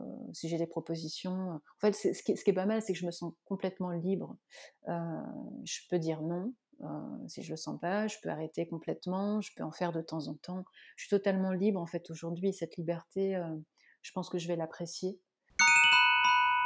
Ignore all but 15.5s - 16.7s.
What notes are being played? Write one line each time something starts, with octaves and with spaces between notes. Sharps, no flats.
A#5 D#6 F#6 C#7
D#7
E7
F#7
B5 F#6 E7
B5 F#6